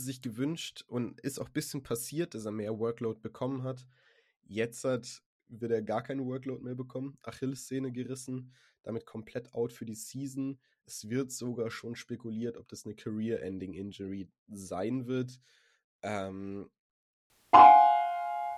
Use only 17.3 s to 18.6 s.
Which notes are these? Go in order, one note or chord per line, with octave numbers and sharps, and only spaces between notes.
F5 F#5 G#5 C6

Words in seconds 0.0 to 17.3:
sich gewünscht und ist auch ein bisschen passiert, dass er mehr Workload bekommen hat. Jetzt hat wird er gar keinen Workload mehr bekommen. Achillessehne gerissen, damit komplett out für die Season. Es wird sogar schon spekuliert, ob das eine Career-Ending-Injury sein wird. Ähm,